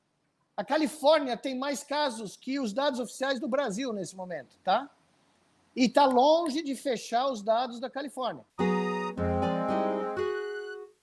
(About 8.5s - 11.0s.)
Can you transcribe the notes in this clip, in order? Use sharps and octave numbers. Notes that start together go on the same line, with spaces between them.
F#3 B3 G#4 A#5 D#6
F2 G#3 C4
F3 D5 G#5
G3 D#4 E4
F#4 G#4 F#6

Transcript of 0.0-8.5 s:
A Califórnia tem mais casos que os dados oficiais do Brasil nesse momento, tá? E está longe de fechar os dados da Califórnia.